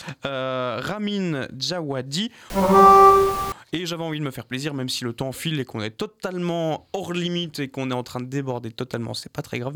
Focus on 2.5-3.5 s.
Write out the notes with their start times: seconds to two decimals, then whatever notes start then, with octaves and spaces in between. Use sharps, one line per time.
2.55 G3
2.61 F#3
2.66 G3
2.72 G4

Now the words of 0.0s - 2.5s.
euh, Ramin Djawadi